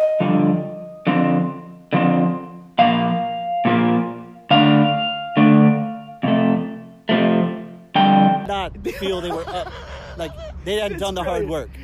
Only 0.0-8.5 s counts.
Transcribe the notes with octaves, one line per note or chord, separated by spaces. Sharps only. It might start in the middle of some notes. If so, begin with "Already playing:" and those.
Already playing: D#5
G2 D3 F3
D3 F3 C4
D3 F3 C4
A#2 F3 A#3 F5
A#2 F3 A#3
D3 A3 D4 F5
D3 A3 D4
F2 C3 A3
F2 C3 F3 A3
F2 D3 G3 G5